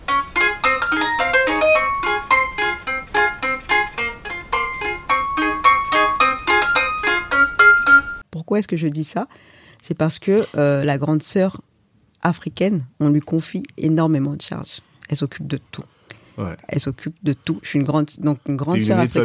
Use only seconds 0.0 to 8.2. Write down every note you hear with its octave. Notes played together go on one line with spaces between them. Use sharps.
C#4
F4 G#4
C4 D#6
F6
D#4 G#4
A#5
C4 F5
C5
D#4 G#4 C#5
D#5
C4 C#6
F4 G#4
C4 C6
F4 G#4
C4
F4 G#4
C4
F4 G#4
A#3
G#4
F4
A#3 C6
F4 G#4
C4 C#6
D#4 G#4
C4 C#6
D#4 G#4
C4 D#6
F4 G#4
F6
C4 D#6
F4 G#4
C#4 F6
G#4 F6
C#4 F6